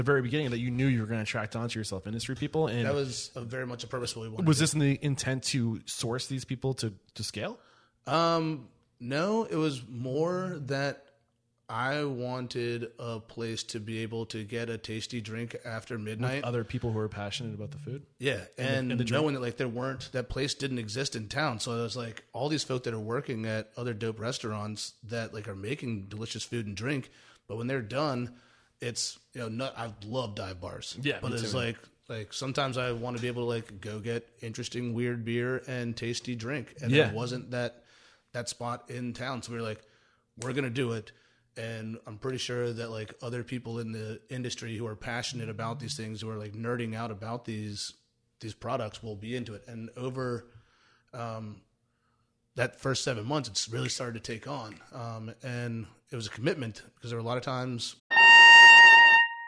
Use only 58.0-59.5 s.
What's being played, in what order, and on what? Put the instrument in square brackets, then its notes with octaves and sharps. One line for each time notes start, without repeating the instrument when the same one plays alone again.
[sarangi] A#5